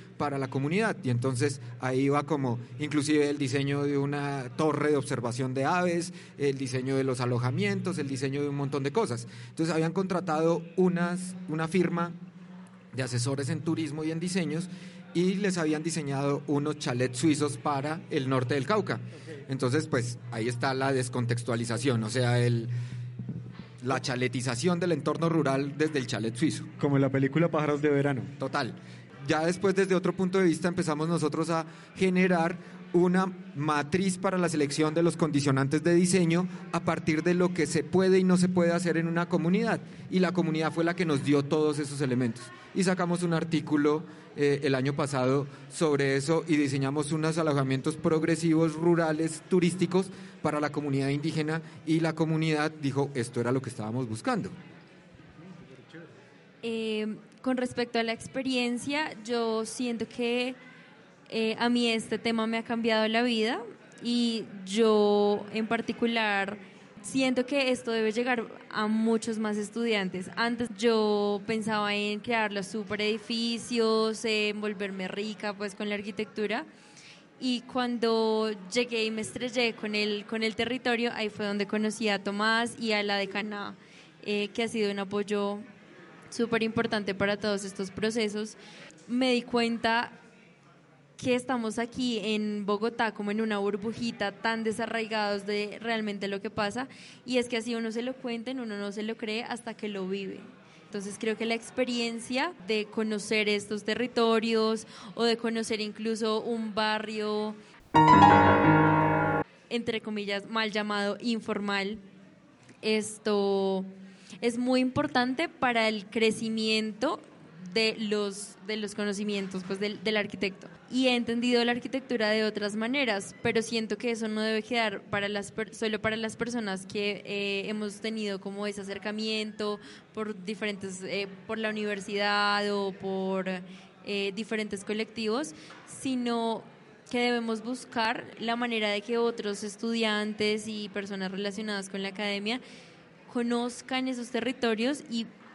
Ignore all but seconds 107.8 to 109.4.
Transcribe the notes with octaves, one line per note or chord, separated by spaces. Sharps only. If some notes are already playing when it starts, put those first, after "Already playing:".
D#3 A#5
B5
G2
G#5 A#5
G#1
G#1
D#3